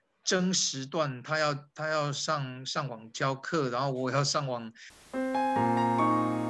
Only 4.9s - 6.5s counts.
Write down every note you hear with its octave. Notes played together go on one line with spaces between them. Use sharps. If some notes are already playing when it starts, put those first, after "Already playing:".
C4
G#5
A#2 A#5
A#5
D#4 C#6